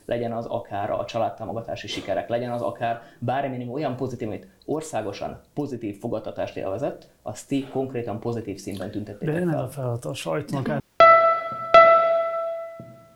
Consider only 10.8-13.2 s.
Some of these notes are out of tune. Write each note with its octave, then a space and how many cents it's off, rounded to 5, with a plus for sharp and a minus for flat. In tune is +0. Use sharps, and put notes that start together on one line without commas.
E5 +10
E5 +15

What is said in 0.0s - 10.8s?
legyen az akár a családtámogatási sikerek, legyen az akár bármilyen olyan pozitív, amit országosan pozitív fogadtatást élvezett, azt ti konkrétan pozitív színben tüntették De nem a feladat a sajtónak, nem,